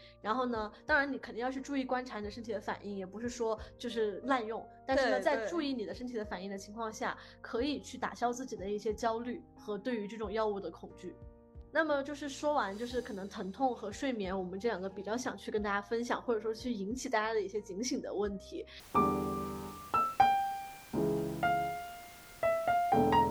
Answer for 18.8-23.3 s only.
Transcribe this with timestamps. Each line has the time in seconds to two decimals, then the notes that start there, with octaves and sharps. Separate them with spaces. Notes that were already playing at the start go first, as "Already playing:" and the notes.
18.95 E2 D3 G3 D6
19.94 E6
20.20 G5
20.93 C#2 C#3 E3
21.43 F5
22.43 E5
22.68 F5
22.92 E1 E2 D3 A3 G5
23.12 A#5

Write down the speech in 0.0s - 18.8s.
然后呢，当然你肯定要去注意观察你的身体的反应，也不是说就是滥用，但是呢，在注意你的身体的反应的情况下，可以去打消自己的一些焦虑和对于这种药物的恐惧。那么就是说完，就是可能疼痛和睡眠，我们这两个比较想去跟大家分享，或者说去引起大家的一些警醒的问题。